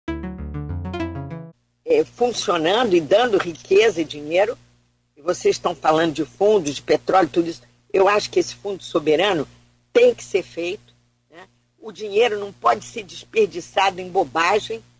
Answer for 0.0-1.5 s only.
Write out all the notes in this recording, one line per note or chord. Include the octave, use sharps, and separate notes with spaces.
D2 E4
F#3
D2
D3
F2
F#3
F4
F2 E4
C#3
E3